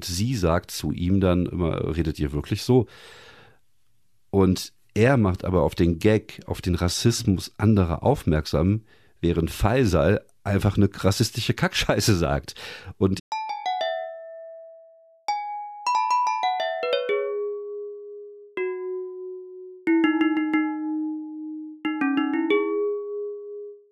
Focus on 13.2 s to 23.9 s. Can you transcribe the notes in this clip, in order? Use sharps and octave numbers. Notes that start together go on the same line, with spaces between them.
A5
G#5
F#5
E5
G#5
B5
A5
B5
A5
F#5
E5
B4
C#5
G#4
F#4
E4
D#4
D#4
D#4
D#4
D#4
C#4
D#4
E4
G#4